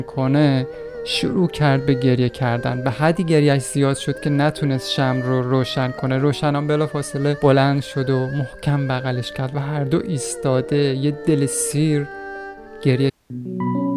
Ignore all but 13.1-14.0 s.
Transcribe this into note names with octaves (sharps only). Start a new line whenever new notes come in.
B2
F#3
B2 B5
C#4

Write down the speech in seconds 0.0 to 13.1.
کنه شروع کرد به گریه کردن. به حدی گریهش زیاد شد که نتونست شم رو روشن کنه. روشنان بلا فاصله بلند شد و محکم بغلش کرد و هر دو ایستاده یه دل سیر گریه